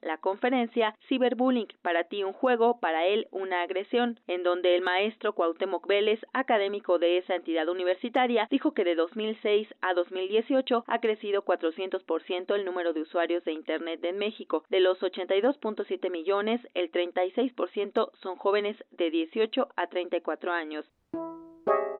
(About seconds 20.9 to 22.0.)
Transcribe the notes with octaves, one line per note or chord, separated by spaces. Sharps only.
E4
G4 G#4 C#5 D#5 E5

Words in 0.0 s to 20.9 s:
la conferencia Ciberbullying, para ti un juego, para él una agresión, en donde el maestro Cuauhtémoc Vélez, académico de esa entidad universitaria, dijo que de 2006 a 2018 ha crecido 400% el número de usuarios de Internet en México. De los 82.7 millones, el 36% son jóvenes de 18 a 34 años.